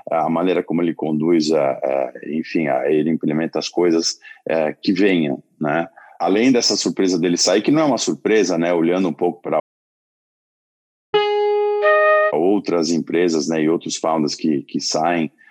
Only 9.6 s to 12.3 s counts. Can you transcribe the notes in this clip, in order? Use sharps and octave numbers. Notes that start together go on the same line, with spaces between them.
G#4
D#5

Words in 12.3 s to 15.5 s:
outras empresas, né, e outros founders que, que saem